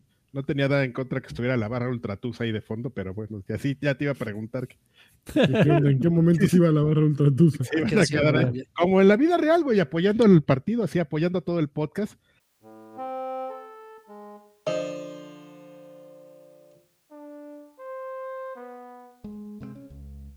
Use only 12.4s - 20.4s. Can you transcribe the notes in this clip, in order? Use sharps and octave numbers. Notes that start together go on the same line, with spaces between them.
A2
C4
A4
G#3
D3 F3 D#5
D4
C5
B3
G#3
C3 G#3 A3 C4
C#4
C#2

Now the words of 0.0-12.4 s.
No tenía nada en contra que estuviera la barra Ultratus ahí de fondo, pero bueno, así ya te iba a preguntar. que. ¿En qué momento se iba la barra ultratusa? se iban Que a sí, quedar ahí. hombre. Como en la vida real, güey, apoyando el partido, así apoyando todo el podcast.